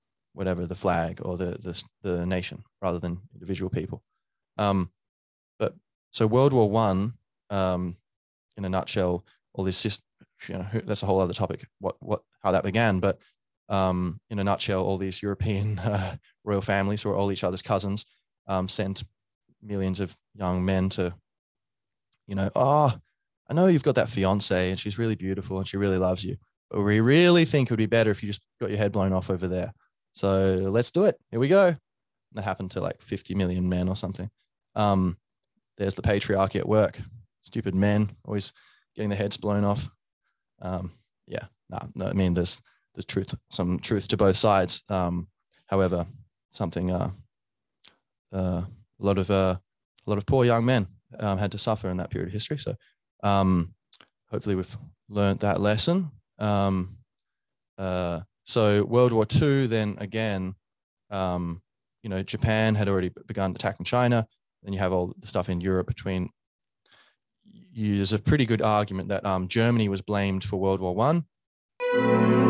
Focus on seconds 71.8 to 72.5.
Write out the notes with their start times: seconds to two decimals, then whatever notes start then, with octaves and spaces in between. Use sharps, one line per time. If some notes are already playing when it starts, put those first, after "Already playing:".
Already playing: B4
71.92 A#2 F#3 A3 C4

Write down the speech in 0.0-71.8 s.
whatever the flag or the the, the nation rather than individual people. Um, but so World War One, um, in a nutshell, all this system, you know, that's a whole other topic. What what how that began, but um, in a nutshell, all these European uh, royal families who are all each other's cousins um, sent millions of young men to, you know, oh, I know you've got that fiance and she's really beautiful and she really loves you but we really think it would be better if you just got your head blown off over there. So let's do it. Here we go. That happened to like 50 million men or something. Um, there's the patriarchy at work. Stupid men always getting their heads blown off. Um, yeah, no, no, I mean, there's there's truth, some truth to both sides. Um, however, something uh, uh, a lot of uh, a lot of poor young men um, had to suffer in that period of history. So um, hopefully we've learned that lesson. Um, uh, so World War II, then again, um, you know, Japan had already begun attacking China. Then you have all the stuff in Europe between. There's a pretty good argument that um, Germany was blamed for World War One,